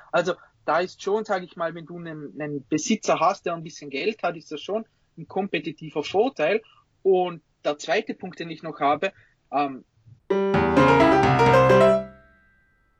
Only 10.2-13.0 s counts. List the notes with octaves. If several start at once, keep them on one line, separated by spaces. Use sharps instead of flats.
G3
E2
C#3 C5
A#4
C#2 E4
G4
C2
A#4
C2
C5
G3 C5
E5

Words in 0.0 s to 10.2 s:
Also da ist schon, sage ich mal, wenn du einen, einen Besitzer hast, der ein bisschen Geld hat, ist das schon ein kompetitiver Vorteil. Und der zweite Punkt, den ich noch habe, ähm,